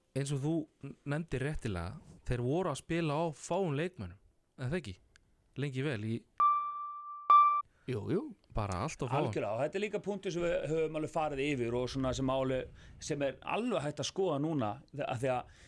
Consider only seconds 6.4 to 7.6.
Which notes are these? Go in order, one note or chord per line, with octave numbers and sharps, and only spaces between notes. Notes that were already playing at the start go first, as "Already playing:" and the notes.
Already playing: D6
D6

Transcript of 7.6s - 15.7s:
jú, jú. Bara allt og fáum algjörlega, og þetta er líka punktur sem við höfum alveg farið yfir og svona sem, áli, sem er alveg hægt að skoða núna að því að,